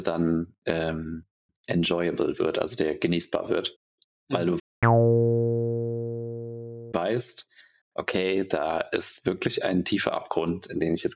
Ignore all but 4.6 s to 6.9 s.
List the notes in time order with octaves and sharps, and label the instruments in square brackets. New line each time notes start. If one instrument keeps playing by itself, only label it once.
[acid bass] A#2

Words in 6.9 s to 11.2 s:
weißt, okay, da ist wirklich ein tiefer Abgrund, in den ich jetzt